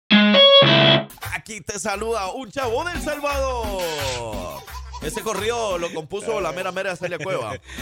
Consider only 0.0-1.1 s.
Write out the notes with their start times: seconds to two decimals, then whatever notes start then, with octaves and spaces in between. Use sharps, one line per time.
0.12 G#3
0.34 C#5
0.62 C#2 E4